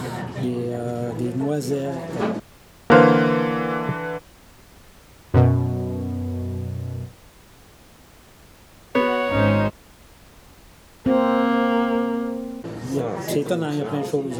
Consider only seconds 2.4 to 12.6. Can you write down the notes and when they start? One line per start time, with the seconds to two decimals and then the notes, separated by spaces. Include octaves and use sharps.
2.90 D3 E3 A#3 C5 F5
5.34 F#2 B2
8.95 B3 F#4 C#5 F#5
9.32 G#1 C#4 D#4 C5
11.06 A#3 C4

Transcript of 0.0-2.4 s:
des, euh, des noisettes.